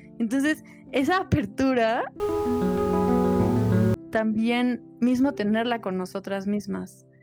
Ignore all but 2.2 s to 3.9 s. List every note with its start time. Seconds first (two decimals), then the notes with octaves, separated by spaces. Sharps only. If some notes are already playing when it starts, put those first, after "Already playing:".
Already playing: G#4
2.29 E4
2.46 B3
2.62 F#3
2.78 G#4
2.93 E4
3.08 B3
3.24 F#3
3.40 A2
3.56 A3
3.72 F#3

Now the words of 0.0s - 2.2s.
Entonces, esa apertura